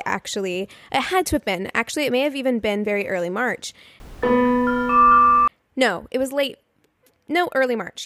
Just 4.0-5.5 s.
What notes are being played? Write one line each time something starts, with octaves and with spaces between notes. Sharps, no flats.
B3 A6
A6
F6
D6
F6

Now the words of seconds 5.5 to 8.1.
No, it was late. No, early March.